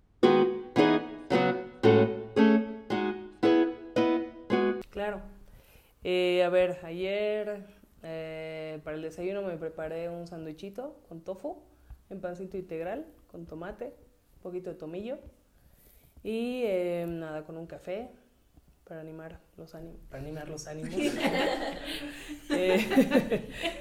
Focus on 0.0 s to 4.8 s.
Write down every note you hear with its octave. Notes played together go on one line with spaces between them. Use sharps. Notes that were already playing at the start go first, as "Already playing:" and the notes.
D#3 G#3 B3 F#4
E3 B3 D#4 G#4 D#5
C#3 F#3 B3 F#4
A2 G#3 C#4 F#4 A4
A3 C#4 G#4
G#3 D#4 F#4
B3 E4 G#4 B4
B3 E4 B4 D#5
G#3 B3 F#4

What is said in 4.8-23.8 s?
Claro. Eh, a ver, ayer eh, para el desayuno me preparé un sándwichito con tofu en pancito integral, con tomate, poquito de tomillo y eh, nada, con un café para animar los ánimos. Para animar los ánimos. Eh,